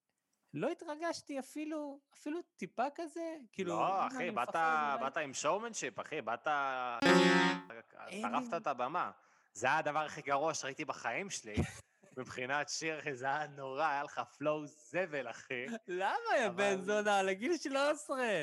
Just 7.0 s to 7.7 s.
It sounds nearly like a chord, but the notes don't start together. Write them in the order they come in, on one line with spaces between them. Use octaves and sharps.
C#4 F3 F#3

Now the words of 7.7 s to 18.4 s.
טרפת את הבמה. זה היה הדבר הכי גרוע שראיתי בחיים שלי, מבחינת שיר, זה היה נורא, היה לך פלואו זבל, אחי. למה, יא בן זונה? לגיל 13.